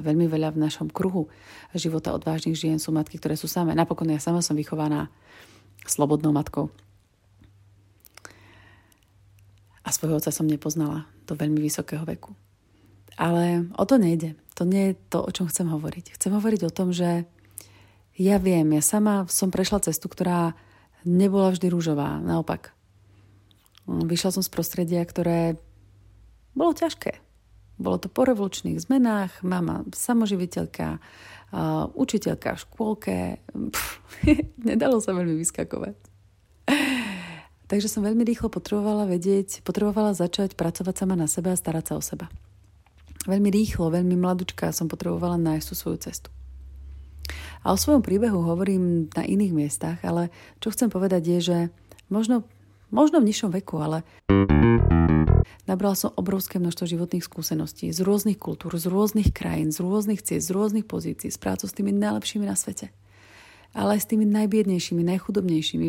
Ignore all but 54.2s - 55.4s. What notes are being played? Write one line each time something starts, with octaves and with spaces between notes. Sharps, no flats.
G2
D2
A#2
D#1
E2
D#2
D#1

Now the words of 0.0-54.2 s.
veľmi veľa v našom kruhu života odvážnych žien sú matky, ktoré sú samé. Napokon ja sama som vychovaná slobodnou matkou. A svojho otca som nepoznala do veľmi vysokého veku. Ale o to nejde. To nie je to, o čom chcem hovoriť. Chcem hovoriť o tom, že ja viem, ja sama som prešla cestu, ktorá nebola vždy rúžová. Naopak. Vyšla som z prostredia, ktoré bolo ťažké. Bolo to po revolučných zmenách, mama samoživiteľka, učiteľka v škôlke. Pff, nedalo sa veľmi vyskakovať. Takže som veľmi rýchlo potrebovala vedieť, potrebovala začať pracovať sama na sebe a starať sa o seba. Veľmi rýchlo, veľmi mladučká som potrebovala nájsť tú svoju cestu. A o svojom príbehu hovorím na iných miestach, ale čo chcem povedať je, že možno, možno v nižšom veku, ale